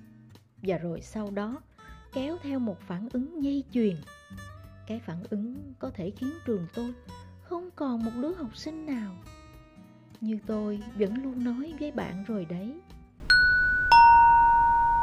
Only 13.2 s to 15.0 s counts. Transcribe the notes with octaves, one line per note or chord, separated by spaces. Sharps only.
F#6
A#5